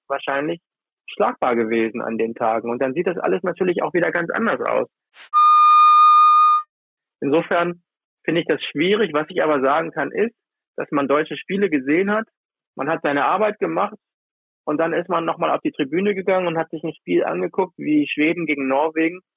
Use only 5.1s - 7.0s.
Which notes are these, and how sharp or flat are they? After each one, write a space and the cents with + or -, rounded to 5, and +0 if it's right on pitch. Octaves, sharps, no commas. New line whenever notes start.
D#6 -35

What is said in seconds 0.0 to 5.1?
wahrscheinlich schlagbar gewesen an den Tagen. Und dann sieht das alles natürlich auch wieder ganz anders aus.